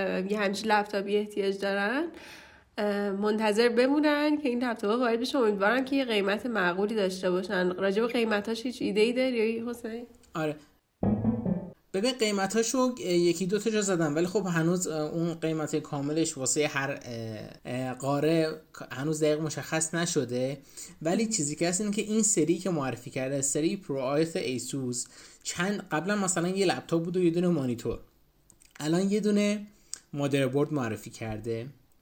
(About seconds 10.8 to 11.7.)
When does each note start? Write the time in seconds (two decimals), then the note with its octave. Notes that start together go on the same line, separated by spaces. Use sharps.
11.03 A2 G#3 A#3
11.24 A3 B3
11.45 F3 G3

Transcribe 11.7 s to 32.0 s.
ببین قیمتاشو یکی دو تا جا زدم ولی خب هنوز اون قیمت کاملش واسه هر قاره هنوز دقیق مشخص نشده. ولی چیزی که هست این که این سری که معرفی کرده سری ProArt ASUS چند قبلا مثلا یه لپتاپ بود و یه دونه مانیتور. الان یه دونه مادربرد معرفی کرده.